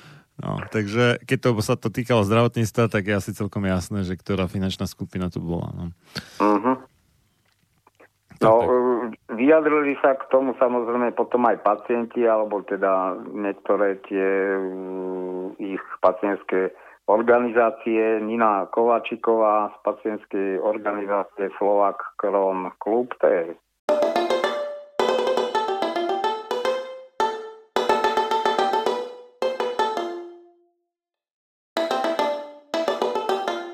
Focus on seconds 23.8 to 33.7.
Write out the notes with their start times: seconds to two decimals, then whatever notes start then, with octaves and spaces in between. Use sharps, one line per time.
23.89 D4
24.02 E4
24.16 F4
24.30 C5
24.44 D5
24.99 B4
25.09 C5
25.18 B4
25.27 C5
25.37 B4
25.55 A4
25.68 G4
25.82 E4
25.96 F4
26.09 G4
26.24 A4
26.51 B4
26.65 C5
27.20 A4
27.76 B4
27.89 A4
28.04 A4
28.17 A4
28.31 A4
28.45 A4
28.59 G4
28.73 A4
28.86 B4
29.42 C5
29.60 B4
29.79 A4
29.97 F4
31.77 E4
31.91 C4
32.04 E4
32.19 D4
32.74 E4
32.88 D5
33.02 B4
33.15 A4
33.29 G4
33.48 F4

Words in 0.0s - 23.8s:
No, takže keď to sa to týkalo zdravotníctva, tak je asi celkom jasné, že ktorá finančná skupina to bola. No. Uh-huh. No, tak. vyjadrili sa k tomu samozrejme potom aj pacienti, alebo teda niektoré tie uh, ich pacientské organizácie. Nina Kovačiková z pacientskej organizácie Slovak Kron Klub, to je